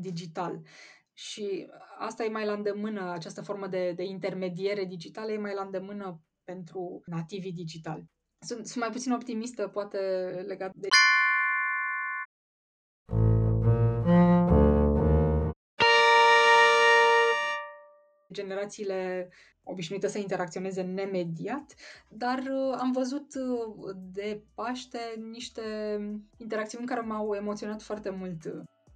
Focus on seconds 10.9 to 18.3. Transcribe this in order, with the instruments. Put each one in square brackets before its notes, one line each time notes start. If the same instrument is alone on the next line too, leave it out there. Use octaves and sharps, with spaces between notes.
[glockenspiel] C6 C#6 F#6 A6 C7 D7
[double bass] A1
A#2
F3
D2
D#2
[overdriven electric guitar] A#4 [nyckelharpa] D5 A#5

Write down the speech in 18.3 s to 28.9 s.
generațiile obișnuite să interacționeze nemediat, dar uh, am văzut uh, de Paște niște interacțiuni care m-au emoționat foarte mult